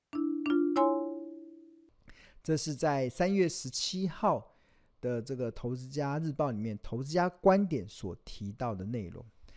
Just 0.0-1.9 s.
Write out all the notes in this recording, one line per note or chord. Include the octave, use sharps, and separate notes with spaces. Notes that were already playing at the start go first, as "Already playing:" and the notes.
D4 E4
D4 F4
E4 C#5 G#5 C6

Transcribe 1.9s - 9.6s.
这是在三月十七号的这个《投资家日报》里面，投资家观点所提到的内容。